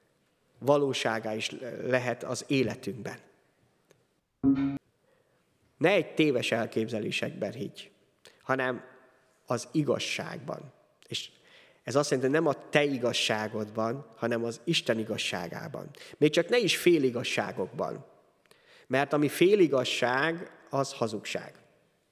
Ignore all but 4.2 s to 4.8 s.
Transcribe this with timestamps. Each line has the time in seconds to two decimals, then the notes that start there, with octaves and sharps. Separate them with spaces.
4.43 C#3